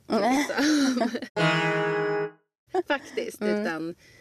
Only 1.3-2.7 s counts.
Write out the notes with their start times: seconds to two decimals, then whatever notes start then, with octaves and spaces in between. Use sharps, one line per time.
1.36 D#3 E3 G#3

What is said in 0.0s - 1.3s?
Liksom.